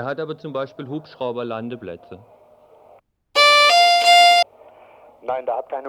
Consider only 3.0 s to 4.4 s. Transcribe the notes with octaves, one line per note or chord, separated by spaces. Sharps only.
D5
F5
F5